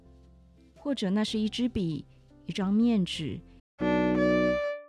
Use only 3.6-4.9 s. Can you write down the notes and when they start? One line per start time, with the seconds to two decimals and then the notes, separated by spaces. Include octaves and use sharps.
3.81 B1 D4
4.18 D5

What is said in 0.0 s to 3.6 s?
或者那是一支笔、一张面纸、